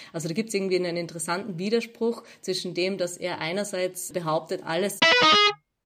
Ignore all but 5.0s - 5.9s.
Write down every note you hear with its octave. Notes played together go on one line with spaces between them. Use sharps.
E4
B4
D#4
G#4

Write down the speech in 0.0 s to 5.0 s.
Also da gibt es irgendwie einen interessanten Widerspruch zwischen dem, dass er einerseits behauptet, alles